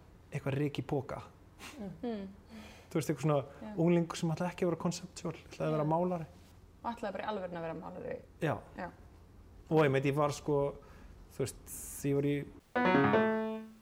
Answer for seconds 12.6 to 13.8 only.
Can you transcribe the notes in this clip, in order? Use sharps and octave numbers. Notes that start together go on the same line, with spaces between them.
B3
F#3
C#3
G#2
A3